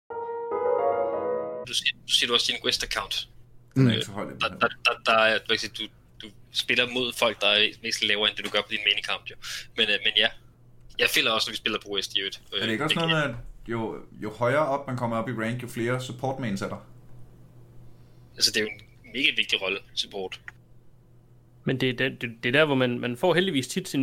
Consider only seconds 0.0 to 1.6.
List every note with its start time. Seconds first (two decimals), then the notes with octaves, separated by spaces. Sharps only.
0.10 A#4
0.51 G#4 B4
0.65 A#4 C#5
0.78 C#5 F5
0.92 C#5 F5
1.13 B4 D#5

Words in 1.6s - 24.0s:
Du siger, du siger du også din er ikke så højt. Der, der, der, der er, du, du spiller mod folk, der er væsentligt lavere, end det du gør på din main account, jo. Men, øh, men ja, jeg fælder også, når vi spiller på West i øvrigt. Øh, Er det ikke også noget med, at jo, jo højere op man kommer op i rank, jo flere support mains er der? Altså, det er jo en mega vigtig rolle, support. Men det, er det, det, det er der, hvor man, man får heldigvis tit sin